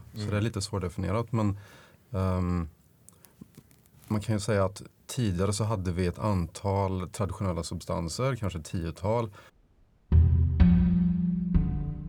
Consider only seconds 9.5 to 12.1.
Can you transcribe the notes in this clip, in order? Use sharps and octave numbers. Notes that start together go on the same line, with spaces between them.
E2 C3
F3 G3
D3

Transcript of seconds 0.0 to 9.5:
Så mm. det är lite svårdefinierat men um, man kan ju säga att tidigare så hade vi ett antal traditionella substanser, kanske tiotal.